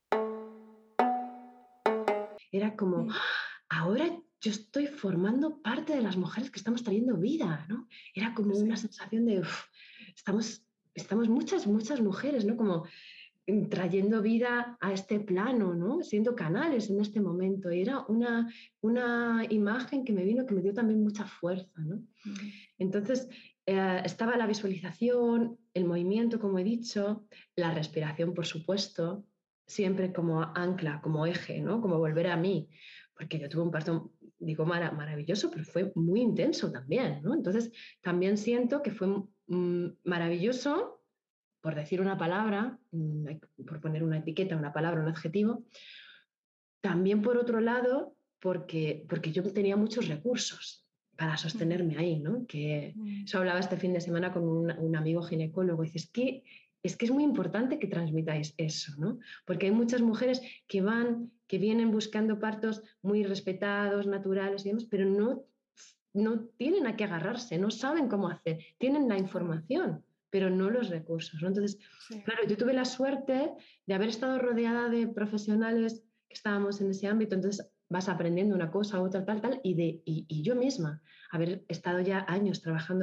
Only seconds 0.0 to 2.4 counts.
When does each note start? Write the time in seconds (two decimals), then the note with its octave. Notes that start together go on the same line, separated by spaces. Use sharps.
0.12 A3
0.99 B3
1.86 A3
2.08 G#3